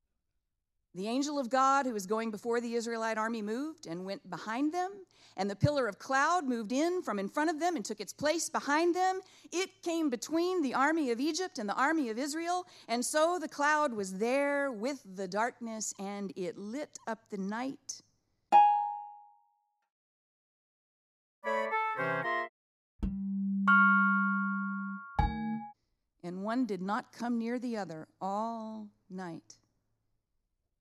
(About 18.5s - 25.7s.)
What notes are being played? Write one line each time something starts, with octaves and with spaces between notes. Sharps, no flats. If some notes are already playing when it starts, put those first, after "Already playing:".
G#5 A#5
A3 C#5 D5 B5
A4
C3 E3 C#4 C5
A#3 F4 G#4 E5 A#5 C6
G3
C#6 F6 F#6
D#3 A3 G#5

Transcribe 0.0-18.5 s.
The angel of God who was going before the Israelite army moved and went behind them, and the pillar of cloud moved in from in front of them and took its place behind them. It came between the army of Egypt and the army of Israel, and so the cloud was there with the darkness, and it lit up the night,